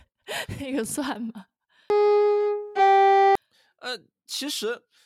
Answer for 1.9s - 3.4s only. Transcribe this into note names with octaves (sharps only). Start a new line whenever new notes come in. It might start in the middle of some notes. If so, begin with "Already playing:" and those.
Already playing: G#4
G4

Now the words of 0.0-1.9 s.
那个算吗？